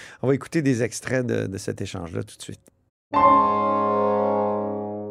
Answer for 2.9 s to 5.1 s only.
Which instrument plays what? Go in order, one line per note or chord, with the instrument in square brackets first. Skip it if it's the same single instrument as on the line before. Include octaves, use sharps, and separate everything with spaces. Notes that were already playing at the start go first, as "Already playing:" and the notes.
[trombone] G#2 [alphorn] C#4 [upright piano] A5 C6